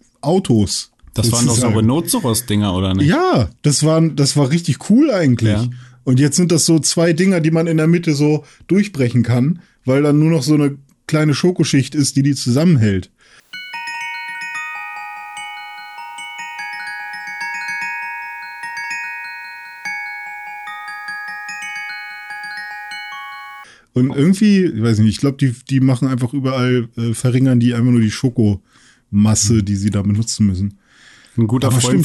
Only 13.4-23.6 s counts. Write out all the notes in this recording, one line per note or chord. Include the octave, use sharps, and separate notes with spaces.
F#6 C#7 F#7
A#5 A#6 D#7
A#6 D#7
A#5
C#7 F#7
F#6
A#6
F#6
A#6 D#7
D#6 A#6 D#7
G#5
G#5
G#5
G#5 C#7 F#7
F#6
F#6
A#5
A#5 C#7 F#7
A#5 A#6 D#7
G#5 G#6 C#7
A#6
F#6
G#6
G#5
A#6
G#5
G#6 C#7
A#5 G#6 C#7
A#6 D#7
F#6
G#6 C#7
A#5 A#6 D#7
A#5
A#5
F#6
A#5 A#6
G#6 C#7
A#5
A#6 D#7
F#6
F#6
F#6
F#6
G#5 G#6 C#7
F#6
G#5
G#5
D#6 A#6
G#5 G#6
G#5 G#6
G#5 A#6
G#5 A#6 D#7
C#7 F#7
G#5
G#6 C#7
F#6
F#6
G#5 G#6
G#6
F#6
A#6
G#5
F#6 C#7 F#7
C#6
F#6